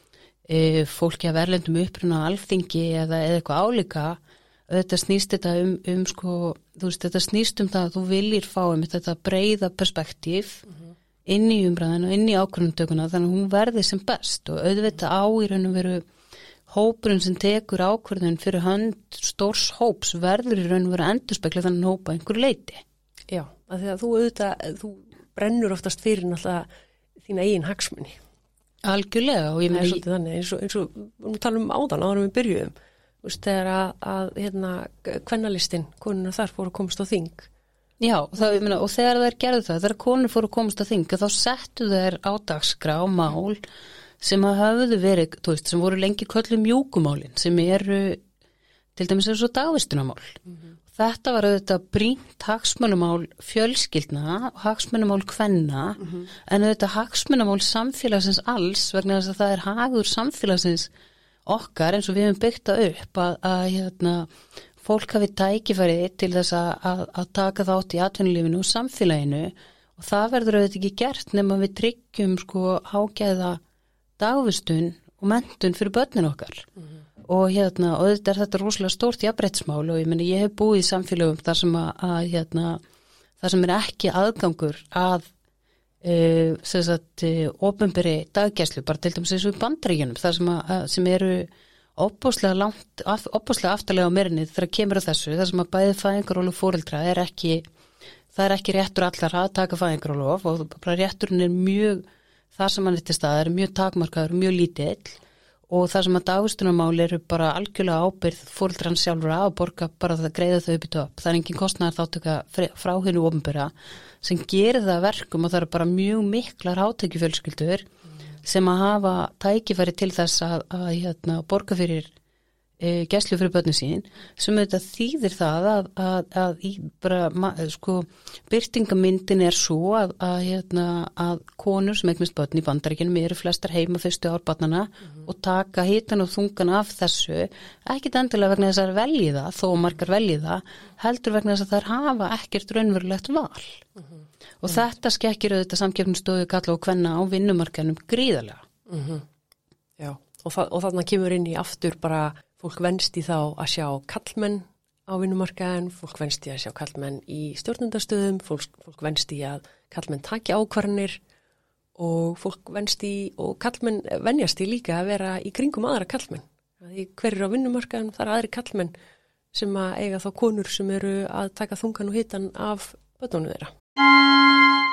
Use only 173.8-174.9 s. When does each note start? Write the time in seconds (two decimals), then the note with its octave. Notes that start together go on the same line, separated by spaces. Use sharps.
173.99 C#4 C6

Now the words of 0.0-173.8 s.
e, fólki að verlendum uppruna alþingi eða, eða eitthvað álíka þetta snýst þetta um, um sko, veist, þetta snýst um það að þú viljir fá um þetta breyða perspektíf mm -hmm. inn í umræðinu, inn í ákvörnumtökuna þannig að hún verði sem best og auðvitað á í raun og veru hópurinn sem tekur ákvörðun fyrir hönd stórs hóps verður í raun og veru endurspekla þannig hópa einhverju leiti Já, að því að þú auðvitað, þú brennur oftast fyrir náttúrulega þína eigin hagsmunni. Algjörlega og ég með því þannig eins og, eins og við talum um áðan áður við byrjuðum veist, þegar að, að hérna kvennalistin, konuna þar fóru að komast á þing. Já það, myna, og þegar þær gerðu það, þegar konur fóru að komast á þing þá settu þær ádagsgra á mál sem að hafðu verið, veist, sem voru lengi köllum mjúkumálinn sem eru til dæmis eins og dagvistunamál mm -hmm. Þetta var auðvitað brínt hagsmunumál fjölskyldna, hagsmunumál kvenna, en auðvitað hagsmunumál samfélagsins alls vegna þess að það er hagur samfélagsins okkar eins og við hefum byggt það upp að, að hérna, fólk hafi tækifæri til þess að, að, að taka þátt í atvinnulífinu og samfélaginu og það verður auðvitað ekki gert nema við tryggjum sko ágæða dagvistun og mentun fyrir börnin okkar og hérna, og þetta er þetta rosalega stórt jafnbrettsmál og ég meni ég hef búið í samfélögum þar sem að, að hérna, þar sem er ekki aðgangur að e, sem sagt, e, ofinberi daggæslu, bara til dæmis eins og í bandrækjunum, þar sem, að, sem eru opbúslega langt, opbúslega aftalega á merinnið þegar kemur þessu, þar sem að bæði fæðingarólu fóreldra er ekki, það er ekki réttur allar að taka fæðingarólu og bara rétturinn er mjög, þar sem hann er til stað, er mjög takmarkaður, mjög lítill og það sem að dagstunarmáli eru bara algjörlega ábyrð fóreldran sjálfur að borga bara það greiða þau upp í topp. Það er engin kostnæðar þáttöka frá hennu ofnböra sem gerir það verkum og það eru bara mjög miklar átökjufölskyldur mm. sem að hafa tækifæri til þess að, að hérna, borga fyrir e, gæslu fyrir börnu sín sem auðvitað þýðir það að, að, að í bara, sko, byrtingamyndin er svo að, hérna, að konur sem eignast börn í bandaríkinum eru flestar heima fyrstu árbarnana mm -hmm. og taka hitan og þungan af þessu, ekkit endilega vegna þess að velji það, þó margar velji það heldur vegna þess að þær hafa ekkert raunverulegt val mm -hmm. og mm -hmm. þetta skekkir auðvitað samkjöfnustöðu kalla og hvenna á vinnumarkanum gríðarlega Já, og, þa og þarna kemur inn í aftur bara Fólk venst í þá að sjá kallmenn á vinnumarkaðin, fólk venst í að sjá kallmenn í stjórnundastöðum, fólk, fólk venst í að kallmenn taki ákvarnir og fólk venst í og kallmenn venjast í líka að vera í kringum aðra kallmenn. Hverjur á vinnumarkaðin þar aðri kallmenn sem að eiga þá konur sem eru að taka þungan og hitan af bötunum þeirra.